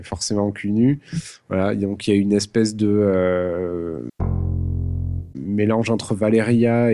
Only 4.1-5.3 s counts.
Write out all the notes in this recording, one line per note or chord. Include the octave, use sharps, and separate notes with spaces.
F1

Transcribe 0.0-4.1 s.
forcément Cunu. Voilà, donc il y a une espèce de euh,